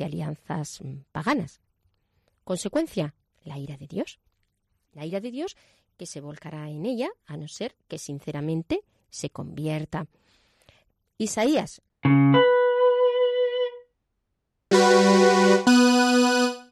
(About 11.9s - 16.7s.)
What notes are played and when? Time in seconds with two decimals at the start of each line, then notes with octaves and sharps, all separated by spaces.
12.05 C#3
12.34 B4
14.71 G3 F#4 B4
15.67 B3 F#6 D#7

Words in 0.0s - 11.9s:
alianzas mm, paganas. Consecuencia, la ira de Dios. La ira de Dios que se volcará en ella, a no ser que sinceramente se convierta. Isaías